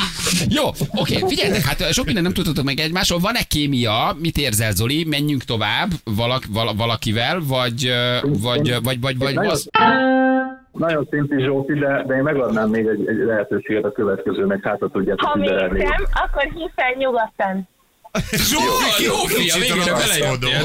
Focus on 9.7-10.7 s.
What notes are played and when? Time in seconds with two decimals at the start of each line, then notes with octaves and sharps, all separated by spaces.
9.75 A4
9.81 A#3
9.87 C4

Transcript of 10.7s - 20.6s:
nagyon szinti Zsófi, de, de én megadnám még egy, egy lehetőséget a következőnek, hát ha tudjátok Ha még nem, akkor fel nyugodtan. Zsófi, Jó, ragaszkodó. belejöttél.